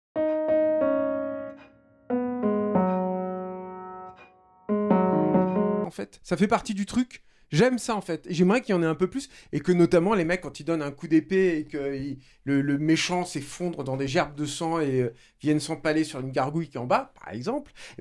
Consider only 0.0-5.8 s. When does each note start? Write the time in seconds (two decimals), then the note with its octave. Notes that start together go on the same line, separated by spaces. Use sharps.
0.16 D#4
0.48 D#4
0.81 C#4
2.10 B3
2.43 G#3
2.75 F#3
4.69 G#3
4.90 F#3
5.13 D#3
5.34 F#3
5.56 G#3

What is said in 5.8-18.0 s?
en fait, ça fait partie du truc. J'aime ça en fait. J'aimerais qu'il y en ait un peu plus et que notamment les mecs quand ils donnent un coup d'épée et que il- le, le méchant s'effondre dans des gerbes de sang et euh, viennent s'empaler sur une gargouille qui est en bas, par exemple, et